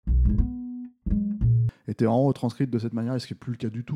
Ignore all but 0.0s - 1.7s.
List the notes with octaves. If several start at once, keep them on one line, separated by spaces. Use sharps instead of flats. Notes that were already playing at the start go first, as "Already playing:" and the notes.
B1 E2
G#2 E4
B3
F#3 G#3
A#2 C#3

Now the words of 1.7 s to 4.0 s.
étaient vraiment retranscrites de cette manière, et ce qui est plus le cas du tout